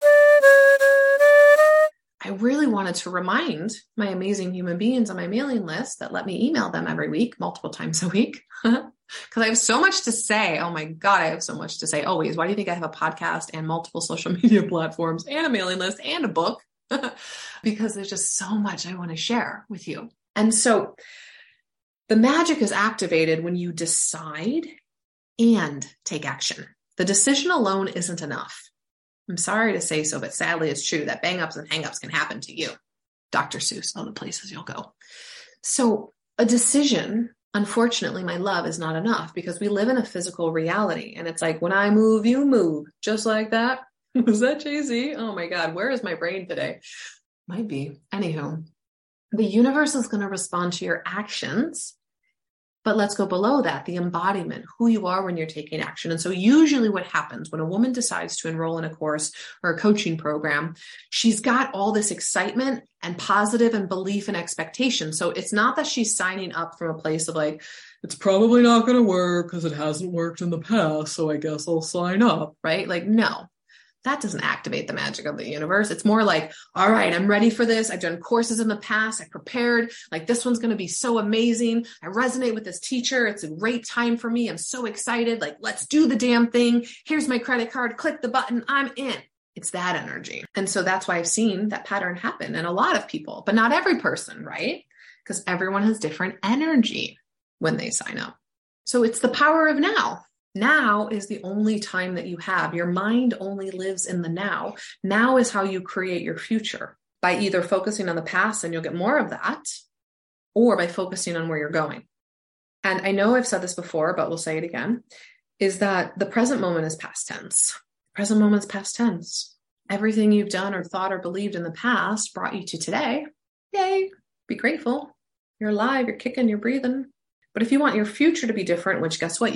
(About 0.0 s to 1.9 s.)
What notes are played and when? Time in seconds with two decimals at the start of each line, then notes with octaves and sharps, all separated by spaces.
0.03 D5
0.41 C#5
0.79 C#5
1.19 D5
1.57 D#5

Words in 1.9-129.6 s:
I really wanted to remind my amazing human beings on my mailing list that let me email them every week, multiple times a week, because I have so much to say. Oh my God, I have so much to say always. Why do you think I have a podcast and multiple social media platforms and a mailing list and a book? because there's just so much I want to share with you. And so the magic is activated when you decide and take action. The decision alone isn't enough. I'm sorry to say so, but sadly it's true that bang ups and hang ups can happen to you. Dr. Seuss, all the places you'll go. So a decision, unfortunately, my love is not enough because we live in a physical reality. And it's like when I move, you move just like that. Was that Jay Z? Oh my God, where is my brain today? Might be. Anywho, the universe is going to respond to your actions but let's go below that the embodiment, who you are when you're taking action. And so, usually, what happens when a woman decides to enroll in a course or a coaching program, she's got all this excitement and positive and belief and expectation. So, it's not that she's signing up from a place of like, it's probably not going to work because it hasn't worked in the past. So, I guess I'll sign up, right? Like, no, that doesn't activate the magic of the universe. It's more like, all right, I'm ready for this. I've done courses in the past. I prepared. Like this one's going to be so amazing. I resonate with this teacher. It's a great time for me. I'm so excited. Like, let's do the damn thing. Here's my credit card. Click the button. I'm in. It's that energy. And so that's why I've seen that pattern happen in a lot of people, but not every person, right? Because everyone has different energy when they sign up. So it's the power of now. Now is the only time that you have. Your mind only lives in the now. Now is how you create your future by either focusing on the past and you'll get more of that, or by focusing on where you're going. And I know I've said this before, but we'll say it again is that the present moment is past tense. The Present moment is past tense. Everything you've done or thought or believed in the past brought you to today. Yay. Be grateful. You're alive, you're kicking, you're breathing. But if you want your future to be different, which guess what?